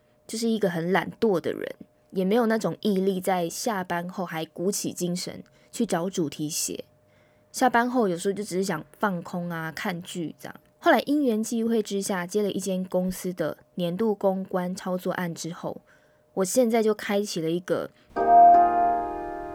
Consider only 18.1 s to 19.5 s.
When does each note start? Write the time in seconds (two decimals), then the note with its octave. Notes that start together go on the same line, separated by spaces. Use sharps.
18.16 A#2 F3 A#3 D#4 G4
18.54 F4 G#4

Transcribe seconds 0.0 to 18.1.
就是一个很懒惰的人，也没有那种毅力在下班后还鼓起精神去找主题写。下班后有时候就只是想放空啊，看剧这样。后来因缘际会之下，接了一间公司的年度公关操作案之后，我现在就开启了一个